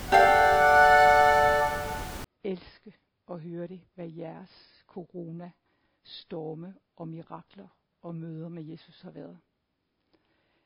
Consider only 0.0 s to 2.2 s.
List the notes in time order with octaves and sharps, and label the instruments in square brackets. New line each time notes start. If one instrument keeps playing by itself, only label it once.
[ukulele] G4 F5 [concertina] A4 D5 [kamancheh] F#5